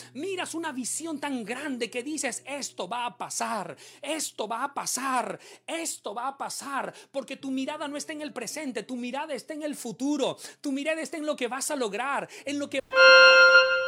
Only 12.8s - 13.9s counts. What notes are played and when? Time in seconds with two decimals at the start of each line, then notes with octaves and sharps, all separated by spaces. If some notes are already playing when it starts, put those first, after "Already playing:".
12.94 C5 F6